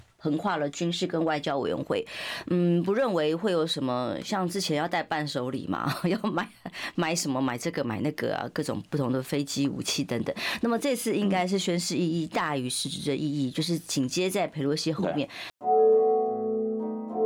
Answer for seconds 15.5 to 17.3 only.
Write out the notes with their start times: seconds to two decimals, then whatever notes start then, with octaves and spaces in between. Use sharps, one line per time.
15.61 D3 F#3 A3 B3
15.78 C#5
15.90 E3 G3 A3 F#4
16.26 A2
16.79 G3 D4 D#4
17.08 B2 D3 F3 A3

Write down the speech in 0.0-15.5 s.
横跨了军事跟外交委员会，嗯，不认为会有什么像之前要带伴手礼嘛， 要买买什么买这个买那个啊，各种不同的飞机武器等等。那么这次应该是宣誓意义大于实质的意义，就是紧接在佩洛西后面，